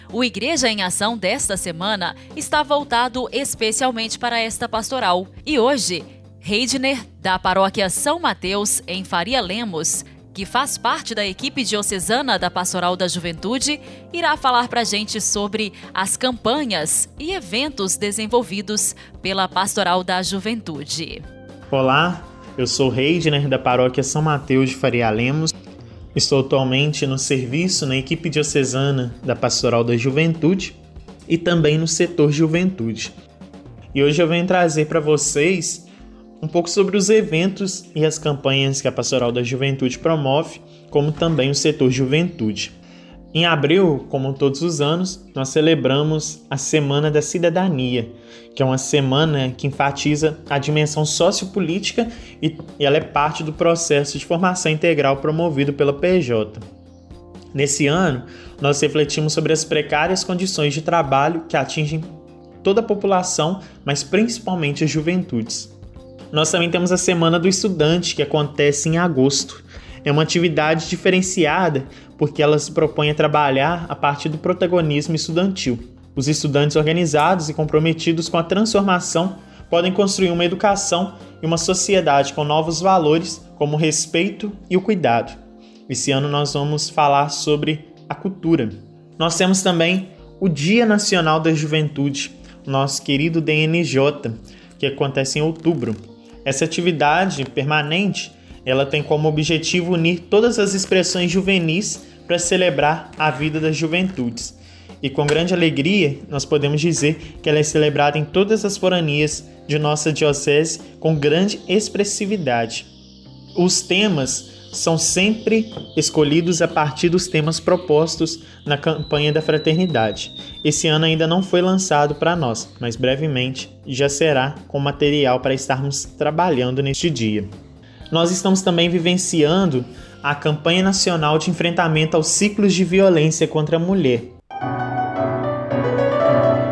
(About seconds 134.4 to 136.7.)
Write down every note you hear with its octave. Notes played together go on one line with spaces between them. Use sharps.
G5
C#2 B2 F#5
F#5
F#5
C#2 B2 E5
D5
C#2 B2 C#5
B4
C#5
D5
E5
C#2 B2 D5
E5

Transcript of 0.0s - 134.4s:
O Igreja em Ação desta semana está voltado especialmente para esta pastoral. E hoje, Heidner, da paróquia São Mateus, em Faria Lemos, que faz parte da equipe diocesana da Pastoral da Juventude, irá falar para a gente sobre as campanhas e eventos desenvolvidos pela Pastoral da Juventude. Olá, eu sou Heidner, da paróquia São Mateus de Faria Lemos Estou atualmente no serviço na equipe diocesana da Pastoral da Juventude e também no setor Juventude. E hoje eu venho trazer para vocês um pouco sobre os eventos e as campanhas que a Pastoral da Juventude promove, como também o setor Juventude. Em abril, como todos os anos, nós celebramos a Semana da Cidadania, que é uma semana que enfatiza a dimensão sociopolítica e ela é parte do processo de formação integral promovido pela PJ. Nesse ano, nós refletimos sobre as precárias condições de trabalho que atingem toda a população, mas principalmente as juventudes. Nós também temos a Semana do Estudante, que acontece em agosto. É uma atividade diferenciada porque ela se propõe a trabalhar a partir do protagonismo estudantil. Os estudantes organizados e comprometidos com a transformação podem construir uma educação e uma sociedade com novos valores, como o respeito e o cuidado. Esse ano nós vamos falar sobre a cultura. Nós temos também o Dia Nacional da Juventude, nosso querido DNJ, que acontece em outubro. Essa atividade permanente, ela tem como objetivo unir todas as expressões juvenis para celebrar a vida das juventudes. E com grande alegria, nós podemos dizer que ela é celebrada em todas as foranias de nossa diocese com grande expressividade. Os temas são sempre escolhidos a partir dos temas propostos na campanha da fraternidade. Esse ano ainda não foi lançado para nós, mas brevemente já será com material para estarmos trabalhando neste dia. Nós estamos também vivenciando a campanha nacional de enfrentamento aos ciclos de violência contra a mulher,